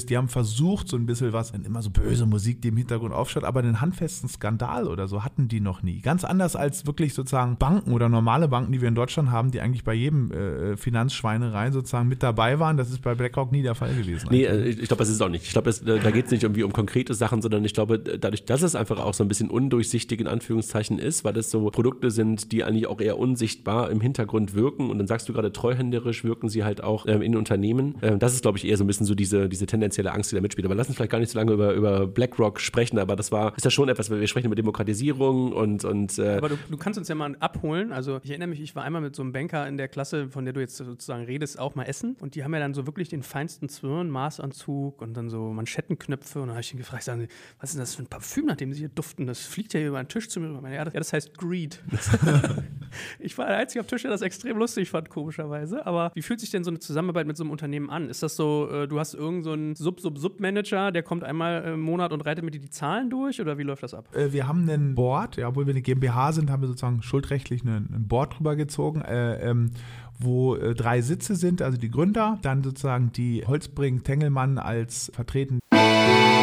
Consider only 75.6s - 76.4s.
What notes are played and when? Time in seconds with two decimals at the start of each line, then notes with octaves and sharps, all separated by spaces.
75.72 A2 A3 E4 B4 F#5 A5
76.06 B2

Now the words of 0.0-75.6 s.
Die haben versucht, so ein bisschen was, immer so böse Musik, die im Hintergrund aufschaut, aber den handfesten Skandal oder so hatten die noch nie. Ganz anders als wirklich sozusagen Banken oder normale Banken, die wir in Deutschland haben, die eigentlich bei jedem äh, Finanzschweinereien sozusagen mit dabei waren. Das ist bei BlackRock nie der Fall gewesen. Nee, äh, ich glaube, das ist auch nicht. Ich glaube, da geht es nicht irgendwie um konkrete Sachen, sondern ich glaube, dadurch, dass es einfach auch so ein bisschen undurchsichtig in Anführungszeichen ist, weil das so Produkte sind, die eigentlich auch eher unsichtbar im Hintergrund wirken und dann sagst du gerade treuhänderisch wirken sie halt auch ähm, in Unternehmen Ähm, das ist, glaube ich, eher so ein bisschen so diese, diese tendenzielle Angst, die da mitspielt. Aber lass uns vielleicht gar nicht so lange über, über BlackRock sprechen, aber das war, ist ja schon etwas, wir sprechen über Demokratisierung und, und äh Aber du, du kannst uns ja mal abholen. Also ich erinnere mich, ich war einmal mit so einem Banker in der Klasse, von der du jetzt sozusagen redest, auch mal essen. Und die haben ja dann so wirklich den feinsten Zwirn, Maßanzug und dann so Manschettenknöpfe. Und dann habe ich ihn gefragt, sagen, was ist denn das für ein Parfüm, nach dem sie hier duften? Das fliegt ja hier über den Tisch zu mir. Ja, das, ja, das heißt Greed. ich war der Einzige am Tisch, der das extrem lustig fand, komischerweise. Aber wie fühlt sich denn so eine Zusammenarbeit mit so einem Unternehmen an? Ist das so, äh, du hast irgendeinen so Sub-Sub-Sub-Manager, der kommt einmal im Monat und reitet mit dir die Zahlen durch oder wie läuft das ab? Äh, wir haben einen Board, ja, obwohl wir eine GmbH sind, haben wir sozusagen schuldrechtlich einen, Board drüber gezogen. Äh, ähm, wo äh, drei Sitze sind, also die Gründer, dann sozusagen die Holzbring Tengelmann als vertreten